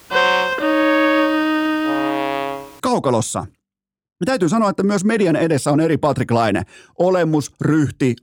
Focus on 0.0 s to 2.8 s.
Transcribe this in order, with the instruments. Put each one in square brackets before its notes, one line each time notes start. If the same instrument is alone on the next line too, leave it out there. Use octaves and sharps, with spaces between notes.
[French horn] F#3 [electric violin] C5
[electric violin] D#4 [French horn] C#5
[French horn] C#3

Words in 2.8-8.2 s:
kaukalossa. Me täytyy sanoa, että myös median edessä on eri Patrick Laine. Olemus, ryhti,